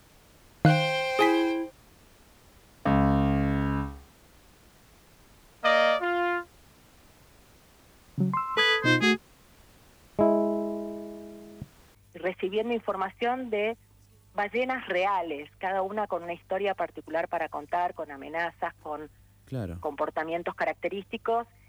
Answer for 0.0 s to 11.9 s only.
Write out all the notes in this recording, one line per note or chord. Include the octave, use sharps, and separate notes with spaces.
D#3 C5 F5 G5 F#6
E4 G#4 G#5 B6
C#2
A#3 D5 D#5
F4
C#3 F#3
C6 E6
A4 B4 D#6 G#6
B2 D#4 F4 C5
A3 F#4 G#4
G#3 E4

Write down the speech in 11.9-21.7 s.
y recibiendo información de ballenas reales, cada una con una historia particular para contar, con amenazas, con Claro. comportamientos característicos